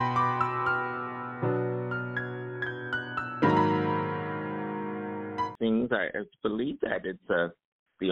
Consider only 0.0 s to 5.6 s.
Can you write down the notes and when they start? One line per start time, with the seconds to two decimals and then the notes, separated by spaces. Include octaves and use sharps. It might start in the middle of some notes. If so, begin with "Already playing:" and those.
Already playing: B2 B3 G5 B5 C6
0.16 D6
0.41 E6
0.66 F6
1.42 B2 F#3 B3 D4
1.91 F6
2.17 G#6
2.62 G#6
2.66 G6
2.93 F#6
3.17 E6
3.42 G#2 D#3 F#3 A#3 B5
3.49 A#5
3.57 B5
5.38 B5